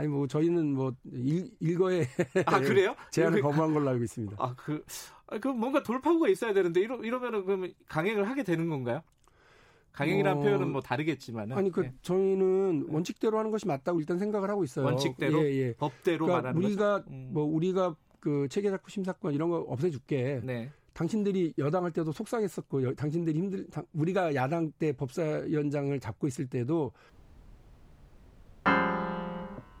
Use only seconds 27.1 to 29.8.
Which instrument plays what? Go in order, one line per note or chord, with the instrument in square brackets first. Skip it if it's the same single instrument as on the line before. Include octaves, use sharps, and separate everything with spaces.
[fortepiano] F#2 [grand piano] F3 [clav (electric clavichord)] G3 G#3 C5